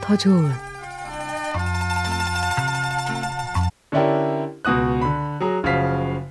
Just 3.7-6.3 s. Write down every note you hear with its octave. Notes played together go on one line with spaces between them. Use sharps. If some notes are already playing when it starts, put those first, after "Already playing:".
D3 C#4 D4 E4 G4 A#4
C#2 B2 F#4 D#6 F#6
D3 B5
F#3 G#4 A#5
F#1 C#3 F3 F#4 F5 B6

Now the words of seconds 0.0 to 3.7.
더 좋은